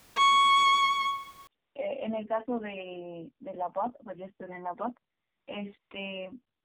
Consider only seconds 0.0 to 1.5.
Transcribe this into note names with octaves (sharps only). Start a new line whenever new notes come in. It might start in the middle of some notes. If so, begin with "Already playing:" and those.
C#6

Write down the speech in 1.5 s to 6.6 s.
Eh, en el caso de, de la voz, pues yo estoy en la voz, este,